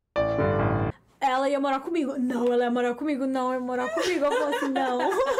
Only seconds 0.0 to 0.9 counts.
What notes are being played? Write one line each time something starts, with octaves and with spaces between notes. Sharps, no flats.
A1 D5
G2 D3
A1